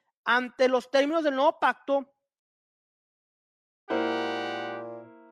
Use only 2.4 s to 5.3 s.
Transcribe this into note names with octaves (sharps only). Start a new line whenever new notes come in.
A#2 G#3 A#3 E4 G4 C5 F#5